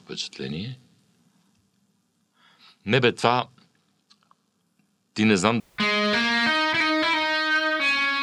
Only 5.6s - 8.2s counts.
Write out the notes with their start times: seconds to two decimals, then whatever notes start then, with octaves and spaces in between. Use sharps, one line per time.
5.80 G#3
6.13 A#3
6.46 D#4
6.74 E4
6.80 D#4
7.02 E4
7.13 D#4
7.80 C#4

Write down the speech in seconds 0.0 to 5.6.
впечатление. Не бе, това... Ти не знам